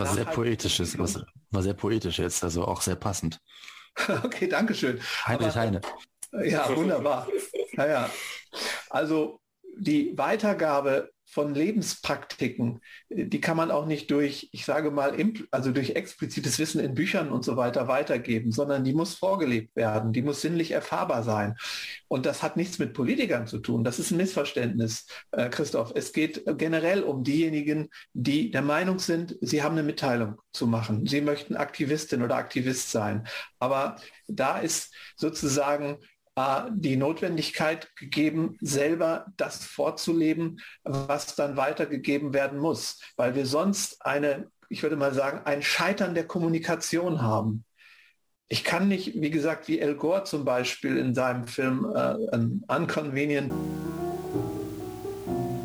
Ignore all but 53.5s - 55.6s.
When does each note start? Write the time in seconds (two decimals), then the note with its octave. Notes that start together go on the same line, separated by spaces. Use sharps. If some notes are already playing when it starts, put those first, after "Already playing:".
Already playing: D#2 D#3 F#3
53.85 E4
53.98 F4
54.11 F#4
54.24 F#4
54.33 A#1 G#2 E3 G4
54.56 G4
54.80 F#4
55.05 G4
55.27 C2 B2 F#3 F4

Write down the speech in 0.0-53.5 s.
Was sehr poetisch ist, was, was sehr poetisch jetzt, also auch sehr passend. okay, danke schön. Heinrich Heine. Ja, wunderbar. Naja, also die Weitergabe von Lebenspraktiken, die kann man auch nicht durch, ich sage mal, also durch explizites Wissen in Büchern und so weiter weitergeben, sondern die muss vorgelebt werden, die muss sinnlich erfahrbar sein. Und das hat nichts mit Politikern zu tun. Das ist ein Missverständnis, äh, Christoph. Es geht generell um diejenigen, die der Meinung sind, sie haben eine Mitteilung zu machen. Sie möchten Aktivistin oder Aktivist sein. Aber da ist sozusagen äh, die Notwendigkeit gegeben, selber das vorzuleben, was dann weitergegeben werden muss, weil wir sonst eine, ich würde mal sagen, ein Scheitern der Kommunikation haben. Ich kann nicht, wie gesagt, wie El Gore zum Beispiel in seinem Film äh, Unconvenient